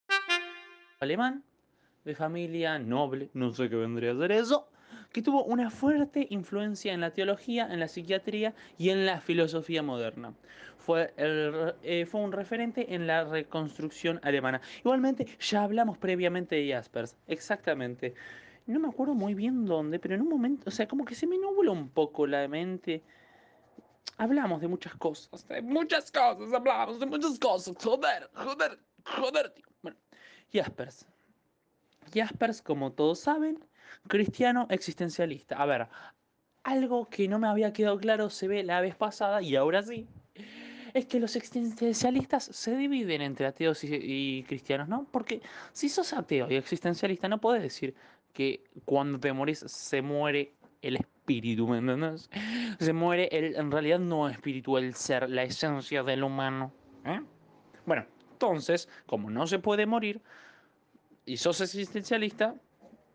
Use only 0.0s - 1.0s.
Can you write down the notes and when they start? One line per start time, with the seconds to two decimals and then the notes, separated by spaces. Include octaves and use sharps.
0.10 G4
0.29 F4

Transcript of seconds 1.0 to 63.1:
alemán, de familia noble, no sé qué vendría a ser eso que tuvo una fuerte influencia en la teología, en la psiquiatría y en la filosofía moderna. Fue, eh, fue un referente en la reconstrucción alemana. Igualmente, ya hablamos previamente de Jaspers, exactamente. No me acuerdo muy bien dónde, pero en un momento, o sea, como que se me nubla un poco la mente. Hablamos de muchas cosas, muchas cosas, hablamos de muchas cosas. Joder, joder, joder, tío. Bueno, Jaspers. Jaspers, como todos saben, cristiano existencialista. A ver, algo que no me había quedado claro se ve la vez pasada y ahora sí. Es que los existencialistas se dividen entre ateos y, cristianos, ¿no? Porque si sos ateo y existencialista, no puedes decir que cuando te morís se muere el espíritu, ¿me entiendes? Se muere el, en realidad no espíritu, el ser, la esencia del humano. ¿eh? Bueno, entonces, como no se puede morir y sos existencialista,